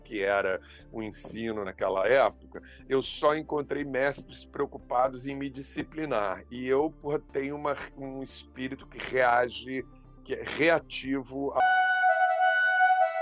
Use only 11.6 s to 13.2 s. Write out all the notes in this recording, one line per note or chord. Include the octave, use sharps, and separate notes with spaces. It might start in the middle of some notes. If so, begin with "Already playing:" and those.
Already playing: F#5
E5
F#5
E5
F#5
E5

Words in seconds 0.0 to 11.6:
que era o ensino naquela época, eu só encontrei mestres preocupados em me disciplinar. E eu porra, tenho uma, um espírito que reage que é reativo à